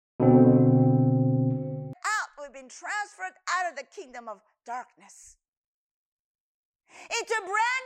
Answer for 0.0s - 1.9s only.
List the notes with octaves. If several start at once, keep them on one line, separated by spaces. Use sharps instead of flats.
B2 D3 C4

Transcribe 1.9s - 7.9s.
out. We've been transferred out of the kingdom of darkness into a brand